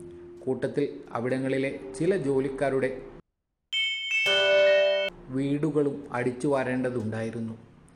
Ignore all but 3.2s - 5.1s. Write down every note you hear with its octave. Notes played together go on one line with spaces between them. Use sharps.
C#7 E7 G7
C#7 E7
G3 E5 F#6 G7
A#6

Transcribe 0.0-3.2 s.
കൂട്ടത്തിൽ അവിടങ്ങളിലെ ചില ജോലിക്കാരുടെ